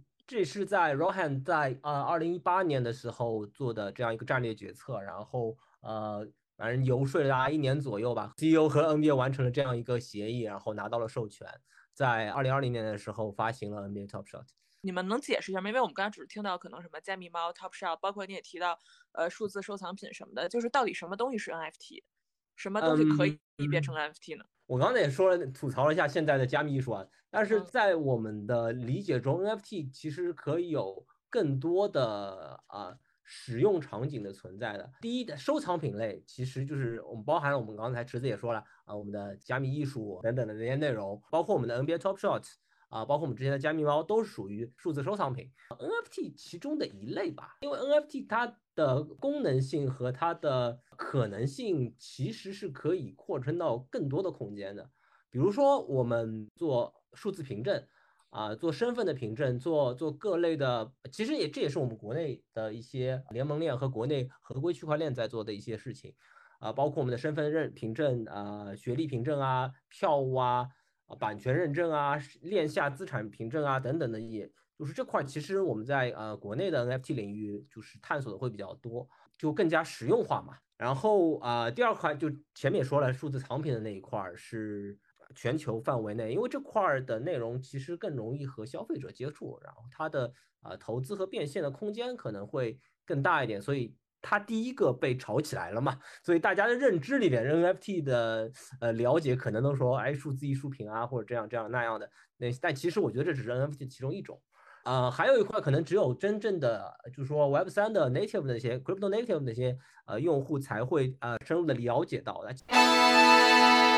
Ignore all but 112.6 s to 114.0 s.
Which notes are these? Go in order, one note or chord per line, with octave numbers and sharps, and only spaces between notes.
B3 E4 A4 A5